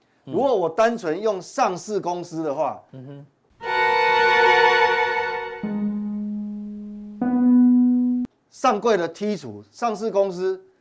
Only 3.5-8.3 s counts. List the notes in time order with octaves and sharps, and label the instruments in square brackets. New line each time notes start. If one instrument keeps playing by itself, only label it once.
[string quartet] F#4 A#4 B4 F#5 A5
[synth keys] G#3
B3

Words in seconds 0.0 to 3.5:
如果我单纯用上市公司的话，嗯哼，